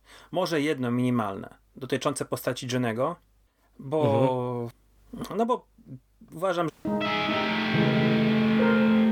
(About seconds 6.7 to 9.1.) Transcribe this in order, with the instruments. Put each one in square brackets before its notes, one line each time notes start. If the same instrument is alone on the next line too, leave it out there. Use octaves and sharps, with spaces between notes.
[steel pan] G#3 D#4
[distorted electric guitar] G#4 E5
[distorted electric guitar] A3 G4 [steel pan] D#4
[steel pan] C#3 E3 G#3
A#4 C5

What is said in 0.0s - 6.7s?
Może jedno minimalne, dotyczące postaci Johnego, bo mhm. no bo uważam,